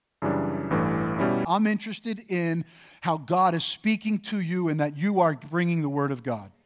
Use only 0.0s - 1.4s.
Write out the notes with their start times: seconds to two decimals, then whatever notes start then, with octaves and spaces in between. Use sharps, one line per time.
0.22 F#2 C#3 E3 G3 D4
0.70 A1 G2 E3 A3
1.18 B2 G3 C#4 E4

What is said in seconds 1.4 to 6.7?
I'm interested in how God is speaking to you and that you are bringing the Word of God.